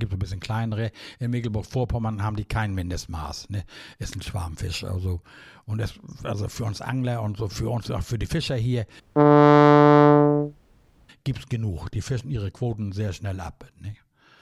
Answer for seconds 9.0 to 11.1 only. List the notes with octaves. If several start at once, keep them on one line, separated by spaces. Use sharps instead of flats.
D3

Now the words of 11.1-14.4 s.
gibt's genug. Die fischen ihre Quoten sehr schnell ab. Ne?